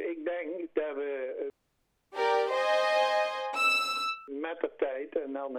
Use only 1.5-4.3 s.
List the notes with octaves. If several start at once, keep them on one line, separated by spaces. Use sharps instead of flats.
G4 A#4 D5
C5 D#5 G#5
E6